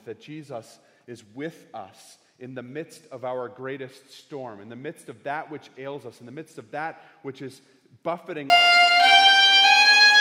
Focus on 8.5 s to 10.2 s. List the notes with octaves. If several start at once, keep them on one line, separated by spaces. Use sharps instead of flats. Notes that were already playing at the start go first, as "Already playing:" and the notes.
Already playing: F5
G5
G#5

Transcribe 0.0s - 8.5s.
that Jesus is with us in the midst of our greatest storm, in the midst of that which ails us, in the midst of that which is buffeting